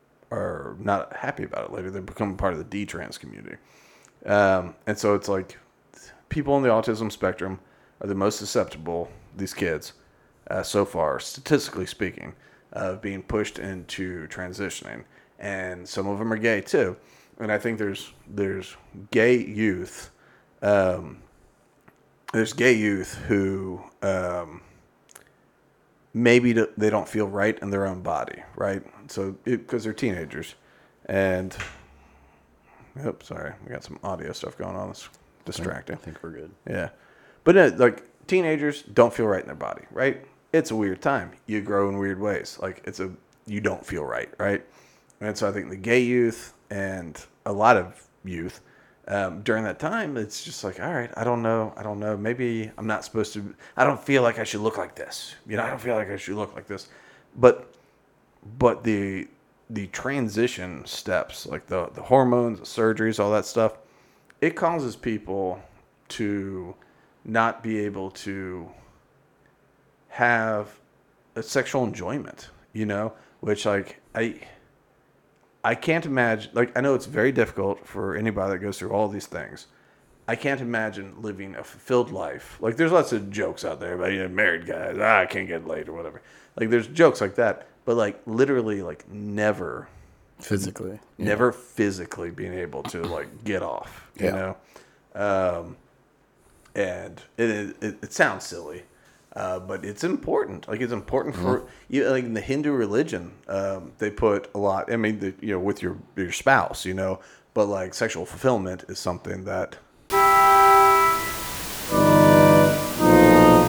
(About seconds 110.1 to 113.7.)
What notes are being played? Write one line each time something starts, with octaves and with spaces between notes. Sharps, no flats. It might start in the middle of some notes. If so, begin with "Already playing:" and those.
E4 G4
G1 E3 D#4 B4 D5
B1 A#2 F3 D#4